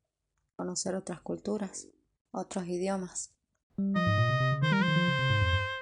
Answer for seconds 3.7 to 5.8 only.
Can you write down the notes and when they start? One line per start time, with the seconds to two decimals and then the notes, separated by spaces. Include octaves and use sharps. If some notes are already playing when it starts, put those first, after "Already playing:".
3.78 G3
3.95 F3 D#5
4.07 G#2
4.18 A#2
4.29 C3
4.40 C3
4.52 C#3
4.62 D#3 C5
4.72 G3 A#4
4.80 F3 C5
4.88 D#3
4.96 F3
5.08 C#3
5.19 C3
5.30 G#2
5.41 F2
5.53 G2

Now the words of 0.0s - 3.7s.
conocer otras culturas, otros idiomas.